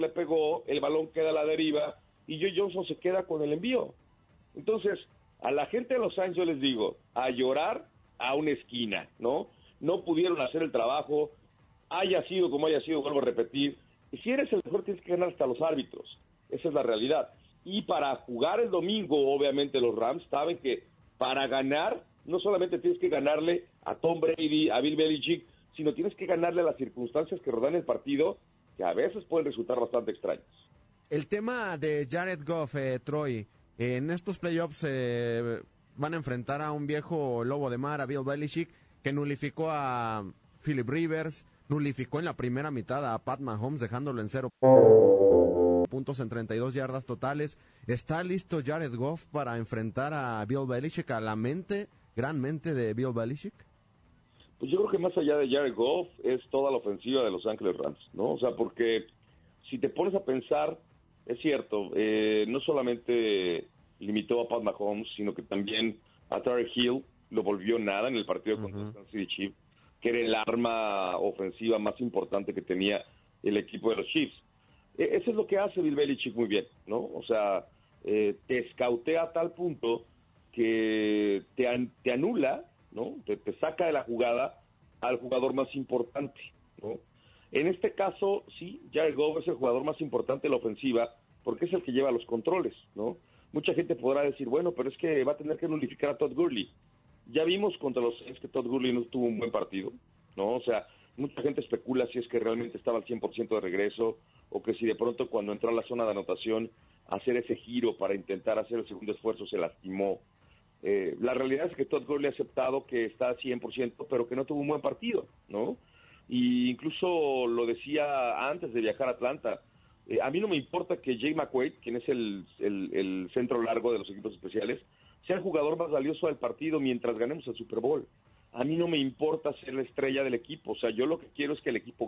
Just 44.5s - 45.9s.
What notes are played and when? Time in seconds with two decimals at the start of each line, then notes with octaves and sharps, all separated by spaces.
44.63 C3
44.75 A#2
44.81 A2
45.00 G2
45.19 G2
45.30 F2
45.53 F2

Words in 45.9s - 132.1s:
puntos en 32 yardas totales. ¿Está listo Jared Goff para enfrentar a Bill Belichick, a la mente, gran mente de Bill Belichick? Pues yo creo que más allá de Jared Goff es toda la ofensiva de Los Ángeles Rams, ¿no? O sea, porque si te pones a pensar, es cierto, eh, no solamente limitó a Pat Mahomes, sino que también a Tarek Hill lo volvió nada en el partido contra Kansas City Chiefs que era el arma ofensiva más importante que tenía el equipo de los Chiefs. E, eso es lo que hace Bill Belichick muy bien, ¿no? O sea, eh, te escautea a tal punto que te, te anula, ¿no? Te, saca de la jugada al jugador más importante, ¿no? En este caso, sí, Jared Goff es el jugador más importante de la ofensiva porque es el que lleva los controles, ¿no? Mucha gente podrá decir, bueno, pero es que va a tener que nulificar a Todd Gurley. Ya vimos contra los Saints que Todd Gurley no tuvo un buen partido, ¿no? O sea, mucha gente especula si es que realmente estaba al 100% de regreso o que si de pronto cuando entró a la zona de anotación hacer ese giro para intentar hacer el segundo esfuerzo se lastimó. Eh, la realidad es que Todd Gurley ha aceptado que está al 100%, pero que no tuvo un buen partido, ¿no? Y incluso lo decía antes de viajar a Atlanta. Eh, a mí no me importa que Jay McQuaid, quien es el, el, centro largo de los equipos especiales, sea el jugador más valioso del partido mientras ganemos el Super Bowl. A mí no me importa ser la estrella del equipo, o sea, yo lo que quiero es que el equipo